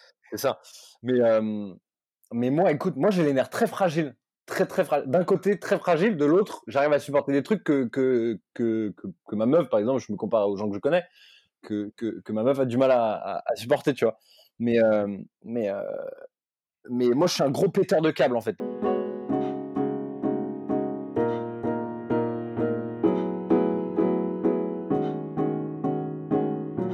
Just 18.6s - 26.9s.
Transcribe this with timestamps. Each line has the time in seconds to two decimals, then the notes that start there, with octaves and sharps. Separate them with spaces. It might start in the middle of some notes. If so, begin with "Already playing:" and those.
Already playing: G#3 B3 F#4 C#5
18.82 G#3 B3 F#4 C#5
19.29 C#3 G#3 D#4 F#4
19.76 C#3 G#3 D#4 F#4
20.22 C#3 G#3 D#4 F#4
20.69 C#3 G#3 D#4 F#4
21.16 A#2 A#3 D#4 A#4
21.63 A#2 A#3 D#4 A#4
22.10 A#2 A#3 D#4 A#4
22.57 A#2 A#3 D#4 A#4
23.03 F#3 B3 E4 G#4
23.50 F#3 B3 E4 G#4
23.97 F#3 B3 E4 G#4
24.44 F#3 B3 E4 G#4
24.90 D#3 G#3 C#4 F#4
25.37 D#3 G#3 C#4 F#4
25.84 D#3 G#3 C#4 F#4
26.31 D#3 G#3 C#4 F#4
26.77 A#2 F#3